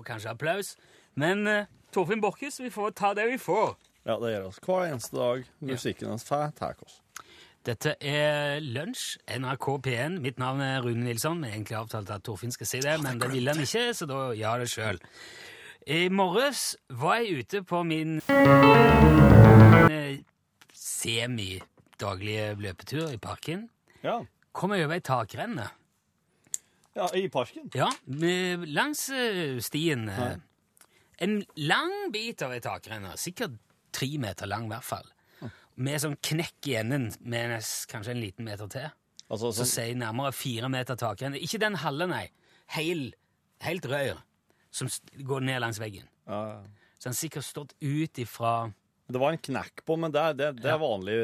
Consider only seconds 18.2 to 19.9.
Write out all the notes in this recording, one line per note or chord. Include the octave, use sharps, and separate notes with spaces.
C#4
C#3
A4
A#3
D2
D#3
C#2
A1
A2
A2
E3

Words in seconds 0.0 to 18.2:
kanskje applaus. Men uh, Torfinn Borchhus, vi får ta det vi får. Ja, det gjør oss hver eneste dag. Musikken hans får tar oss. Dette er Lunsj, NRK P1. Mitt navn er Rune Nilsson. Jeg har egentlig avtalt at Torfinn skal si det, men det ville han ikke, så da gjør det sjøl. I morges var jeg ute på min